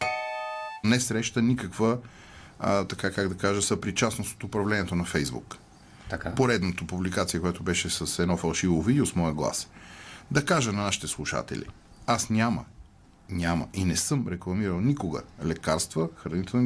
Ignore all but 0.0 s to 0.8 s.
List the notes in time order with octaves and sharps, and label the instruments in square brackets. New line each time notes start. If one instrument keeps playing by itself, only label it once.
[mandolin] D#5 [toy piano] F#5 [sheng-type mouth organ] A5 [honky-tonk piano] C#7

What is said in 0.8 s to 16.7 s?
не среща никаква, а, така как да кажа, съпричастност от управлението на Фейсбук. Така. Поредната публикация, която беше с едно фалшиво видео с моя глас. Да кажа на нашите слушатели, аз няма, няма и не съм рекламирал никога лекарства, хранителни